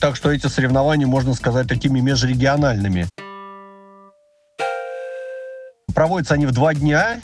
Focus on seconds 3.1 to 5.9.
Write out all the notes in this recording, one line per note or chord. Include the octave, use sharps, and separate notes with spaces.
G3
A#4 C5 F5 G5